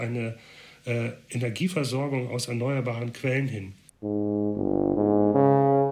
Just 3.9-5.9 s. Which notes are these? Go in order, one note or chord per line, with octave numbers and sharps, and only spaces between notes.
G#2
G1
G#2
C#3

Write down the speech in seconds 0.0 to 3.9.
eine äh, Energieversorgung aus erneuerbaren Quellen hin.